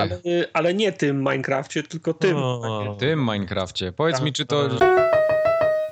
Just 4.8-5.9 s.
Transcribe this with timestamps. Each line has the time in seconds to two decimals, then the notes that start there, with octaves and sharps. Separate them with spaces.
4.81 F#4
4.97 E5
5.13 D#5
5.29 D#5
5.45 E5
5.61 D#5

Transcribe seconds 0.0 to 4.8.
Ale, ale nie tym Minecrafcie, tylko tym. o. Tym Minecrafcie. Powiedz Tak, mi, czy to tak.